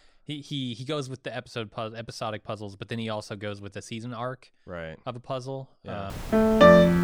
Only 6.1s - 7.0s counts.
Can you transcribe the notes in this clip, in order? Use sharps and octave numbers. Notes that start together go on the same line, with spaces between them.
A3
F2 D5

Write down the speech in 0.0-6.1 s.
he, he he goes with the episode pu- episodic puzzles, but then he also goes with the season arc Right. of a puzzle. Yeah.